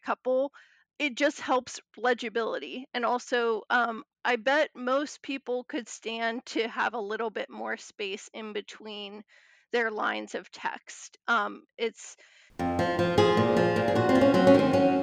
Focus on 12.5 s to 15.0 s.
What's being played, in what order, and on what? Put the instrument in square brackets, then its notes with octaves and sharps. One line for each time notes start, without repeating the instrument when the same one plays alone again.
[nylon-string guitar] F2
F3
F3
F3 G#4
A#2
F3
A#2
G#4
A#2 F#4
C4
F3
C#4
F#3 C4
C#4
D#3 C4
F#3 C#4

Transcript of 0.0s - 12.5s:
couple, it just helps legibility. And also, um, I bet most people could stand to have a little bit more space in between their lines of text. Um, it's